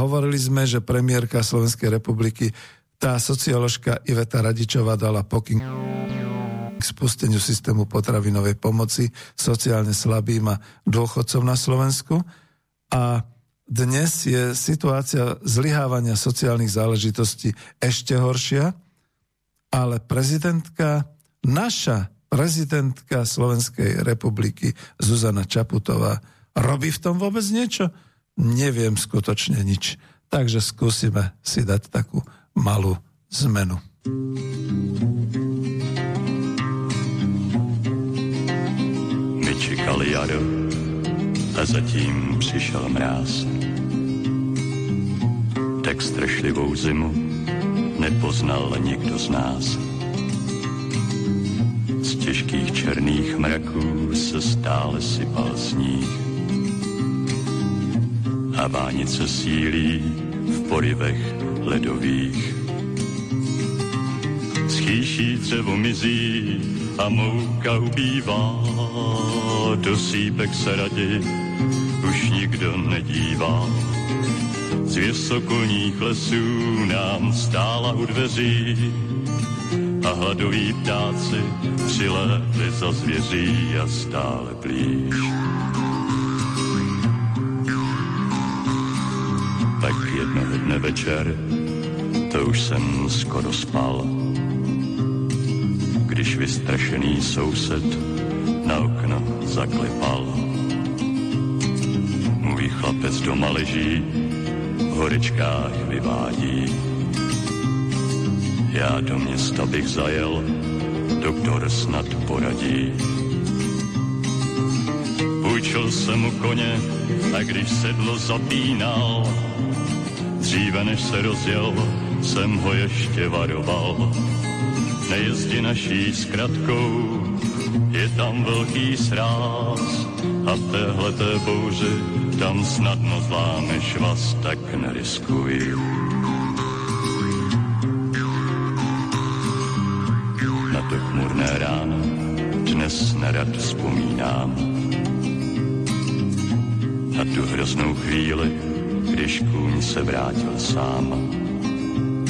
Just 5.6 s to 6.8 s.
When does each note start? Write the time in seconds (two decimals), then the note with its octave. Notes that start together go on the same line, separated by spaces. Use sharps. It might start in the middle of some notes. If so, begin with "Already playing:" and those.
Already playing: C3
5.69 G3 A3
6.09 C3
6.20 B2
6.45 A#2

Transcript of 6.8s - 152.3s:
k spusteniu systému potravinovej pomoci sociálne slabým a dôchodcom na Slovensku a dnes je situácia zlyhávania sociálnych záležitostí ešte horšia, ale prezidentka, naša prezidentka Slovenskej republiky Zuzana Čaputová robí v tom vôbec niečo? Neviem skutočne nič. Takže skúsime si dať takú malú zmenu. My čekali jaro zatím přišel mráz. Tak strašlivou zimu nepoznal nikdo z nás. Z těžkých černých mraků se stále sypal sníh. A vánice sílí v porivech ledových. Schýší dřevo mizí a mouka ubývá, do sípek se raději už nikdo nedívá. Z vysokolních lesů nám stála u dveří a hladoví ptáci přilétli za zvěří a stále blíž. Tak jednoho dne večer, to už jsem skoro spal, když vystrašený soused na okno zaklepal Můj chlapec doma leží, v horečkách vyvádí. Já do města bych zajel, doktor snad poradí. Půjčil jsem mu koně a když sedlo zapínal, dříve než se rozjel, jsem ho ještě varoval. Nejezdi naší zkratkou, je tam velký sráz a v téhleté bouři tam snadno zlámeš vás, tak neriskuj. Na to chmurné ráno dnes nerad vzpomínám. Na tu hroznou chvíli, když kůň se vrátil sám.